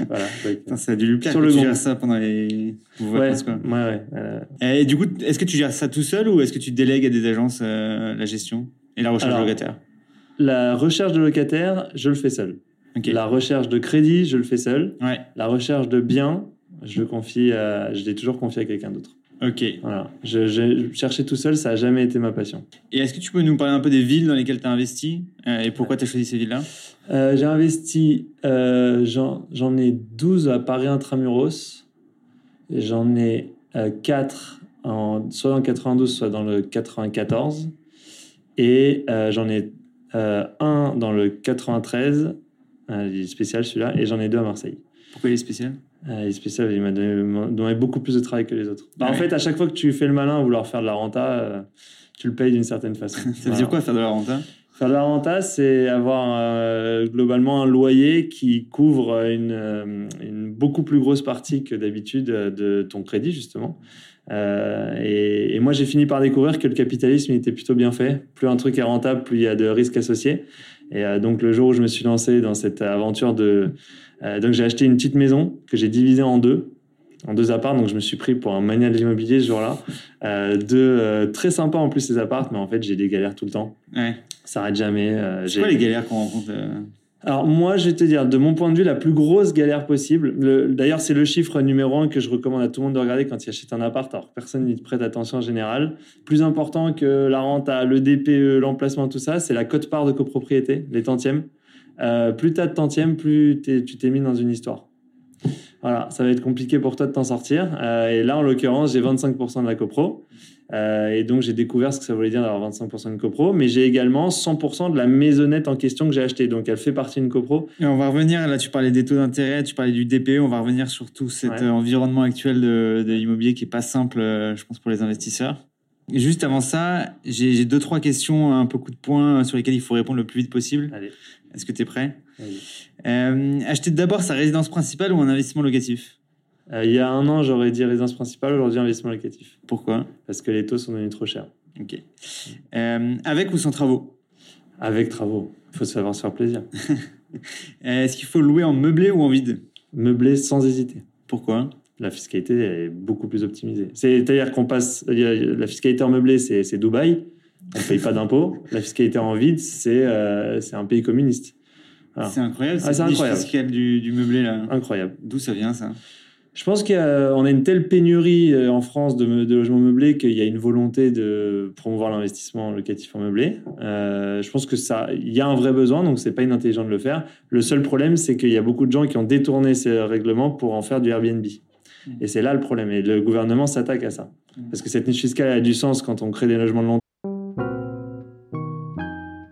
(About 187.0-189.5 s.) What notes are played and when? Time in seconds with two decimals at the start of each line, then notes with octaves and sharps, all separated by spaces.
187.24 G3
187.57 C2 A#2 C4 F#4 B4 F6
188.52 B2 D#3 C#6
188.96 F2 D#4 G#5 G6